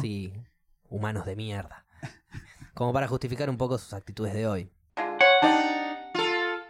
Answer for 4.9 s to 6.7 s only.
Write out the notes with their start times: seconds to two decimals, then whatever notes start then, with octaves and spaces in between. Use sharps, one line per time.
4.97 D3 G#3 F4
5.21 C5 C#5 F#5
5.42 C4 D4 D#4 G4 D5 A5
6.15 F4 A4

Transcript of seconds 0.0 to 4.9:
Sí, humanos de mierda. Como para justificar un poco sus actitudes de hoy.